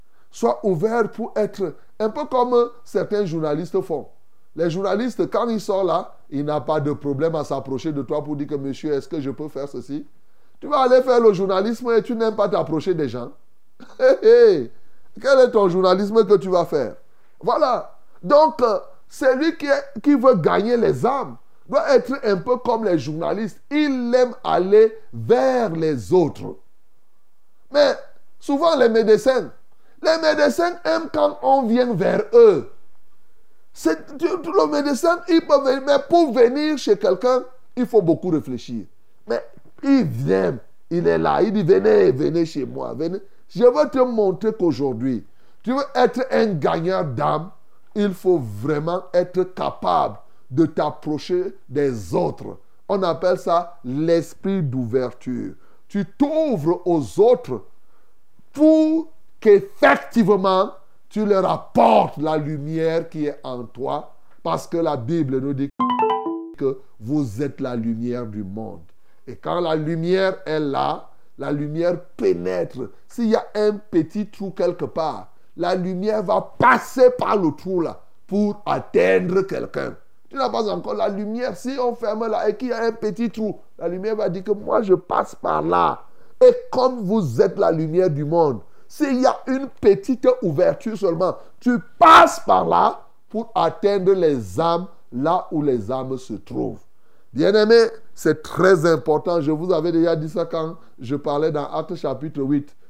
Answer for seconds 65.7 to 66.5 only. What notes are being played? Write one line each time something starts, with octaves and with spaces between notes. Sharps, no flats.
B3 C6
B5
A4 A5
G5 B5
E4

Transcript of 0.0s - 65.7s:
Sois ouvert pour être un peu comme certains journalistes font. Les journalistes, quand ils sont là, ils n'ont pas de problème à s'approcher de toi pour dire que monsieur, est-ce que je peux faire ceci? Tu vas aller faire le journalisme et tu n'aimes pas t'approcher des gens. Hé, hé. Quel est ton journalisme que tu vas faire? Voilà. Donc, euh, celui qui, qui veut gagner les âmes doit être un peu comme les journalistes. Il aime aller vers les autres. Mais souvent, les médecins, les médecins aiment quand on vient vers eux. Le médecin, il peut venir, mais pour venir chez quelqu'un, il faut beaucoup réfléchir. Mais il vient, il est là, il dit venez, venez chez moi, venez. Je veux te montrer qu'aujourd'hui, tu veux être un gagnant d'âme, il faut vraiment être capable de t'approcher des autres. On appelle ça l'esprit d'ouverture. Tu t'ouvres aux autres pour qu'effectivement tu leur apportes la lumière qui est en toi, parce que la Bible nous dit